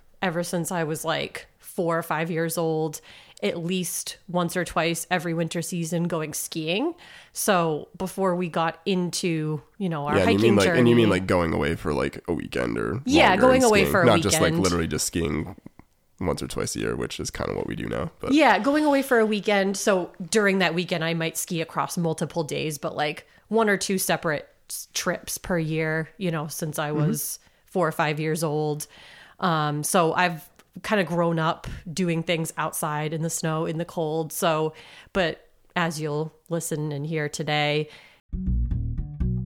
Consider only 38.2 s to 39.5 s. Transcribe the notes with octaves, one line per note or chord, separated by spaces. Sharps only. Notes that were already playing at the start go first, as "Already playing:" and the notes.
F#3
A#1
D#1
D3
B1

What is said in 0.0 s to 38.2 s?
ever since I was like four or five years old, at least once or twice every winter season going skiing. So before we got into, you know, our Yeah, hiking mean like journey. and you mean like going away for like a weekend or Yeah, going away for a not just like literally just skiing once or twice a year, which is kind of what we do now. But Yeah, going away for a weekend. So during that weekend, I might ski across multiple days, but like one or two separate trips per year, you know, since I was four or five years old. Um, so I've kind of grown up doing things outside in the snow, in the cold. So, but as you'll listen and hear today,